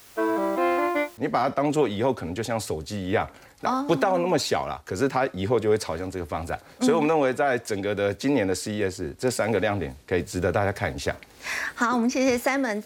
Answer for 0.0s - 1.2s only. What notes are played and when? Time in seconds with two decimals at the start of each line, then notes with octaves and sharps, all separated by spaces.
0.17 A3 E4
0.37 G3
0.57 C4 F4
0.78 D4
0.95 D4